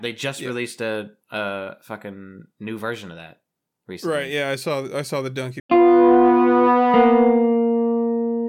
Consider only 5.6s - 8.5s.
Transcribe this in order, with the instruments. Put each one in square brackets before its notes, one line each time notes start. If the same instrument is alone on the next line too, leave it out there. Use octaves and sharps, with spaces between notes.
[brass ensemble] B3 [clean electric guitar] F4
[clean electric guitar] A#3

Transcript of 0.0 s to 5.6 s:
they just Yeah. released a a fucking new version of that recently. Right. Yeah, I saw I saw the donkey